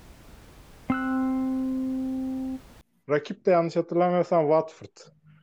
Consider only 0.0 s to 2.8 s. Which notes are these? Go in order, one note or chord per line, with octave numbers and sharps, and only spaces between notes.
C4 E6 F#6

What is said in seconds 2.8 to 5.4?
Rakip de yanlış hatırlamıyorsam Watford.